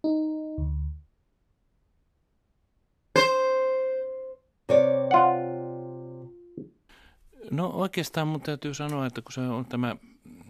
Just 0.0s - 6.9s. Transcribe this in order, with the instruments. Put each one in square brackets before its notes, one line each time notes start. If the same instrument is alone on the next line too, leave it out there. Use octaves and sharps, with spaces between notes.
[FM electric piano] D#4
D2
[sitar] C5
[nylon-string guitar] C3 C#5 D5
[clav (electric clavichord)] F4 F#5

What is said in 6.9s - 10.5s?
No oikeastaan mun täytyy sanoa, että kun se on tämä